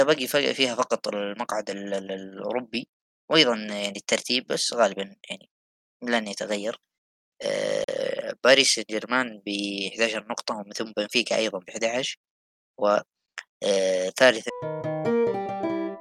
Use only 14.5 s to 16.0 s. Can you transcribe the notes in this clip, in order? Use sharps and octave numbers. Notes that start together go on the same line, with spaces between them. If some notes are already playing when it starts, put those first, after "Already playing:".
Already playing: B4
D#3
D#3
A#3 A#4
G3
G4
G3
E4
G3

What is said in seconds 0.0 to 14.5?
بقي ف- فيها فقط المقعد ال- ال- الأوروبي. وأيضا يعني الترتيب بس غالبا يعني لن يتغير. آه، باريس سان جيرمان ب 11 نقطة ومن ثم بنفيكا أيضا ب 11 و آه،